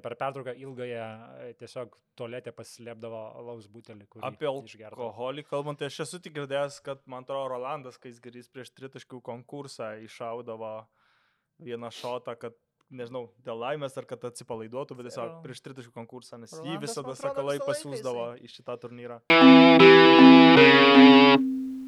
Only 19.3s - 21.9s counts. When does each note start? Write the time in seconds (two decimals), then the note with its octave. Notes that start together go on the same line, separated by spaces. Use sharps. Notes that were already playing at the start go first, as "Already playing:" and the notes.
Already playing: E3
19.41 C4
19.80 E3 G4
20.19 C4
20.57 C#3 A#4
20.95 C4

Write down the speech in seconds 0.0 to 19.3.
per pertrauką ilgąją, e, tiesiog tualetė paslėpdavo alaus butelį, kurį Apie alkoholį kalbant, tai aš esu tik girdėjęs, kad man atrodo Rolandas, kai jis garys prieš tritaškių konkursą iššaudavo vieną šotą, kad nežinau, dėl laimės ar kad atsipalaiduotų, bet tiesiog prieš tritaškių konkursą, nes jį Rolandas, visada man atrodo, sakalai pasiūsdavo į šitą turnyrą.